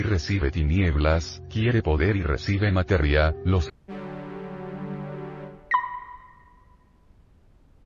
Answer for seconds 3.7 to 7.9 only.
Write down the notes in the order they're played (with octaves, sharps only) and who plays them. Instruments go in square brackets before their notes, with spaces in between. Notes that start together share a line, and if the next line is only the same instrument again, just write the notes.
[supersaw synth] D3 F#3 G3
[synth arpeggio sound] B5 A#6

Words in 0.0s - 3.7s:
recibe tinieblas, quiere poder y recibe materia, los